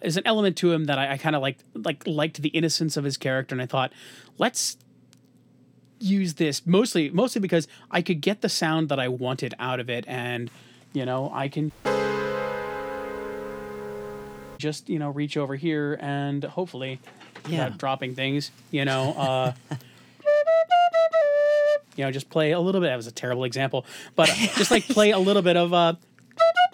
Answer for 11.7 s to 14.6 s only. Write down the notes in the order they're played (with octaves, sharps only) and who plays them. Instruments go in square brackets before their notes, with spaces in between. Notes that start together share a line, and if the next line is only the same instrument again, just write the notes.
[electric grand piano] C#3 G#3 G#4 A4 B4 C5